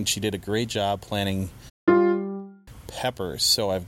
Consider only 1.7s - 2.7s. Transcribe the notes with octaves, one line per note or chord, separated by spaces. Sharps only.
G3 F4